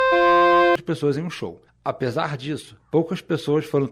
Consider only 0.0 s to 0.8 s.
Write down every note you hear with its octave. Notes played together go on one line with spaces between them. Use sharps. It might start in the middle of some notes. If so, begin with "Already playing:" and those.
Already playing: C5
F4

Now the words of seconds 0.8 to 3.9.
de pessoas em um show. Apesar disso, poucas pessoas foram no